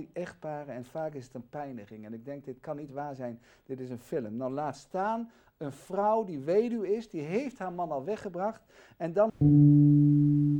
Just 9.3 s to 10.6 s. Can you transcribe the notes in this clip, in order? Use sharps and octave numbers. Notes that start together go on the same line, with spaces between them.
D3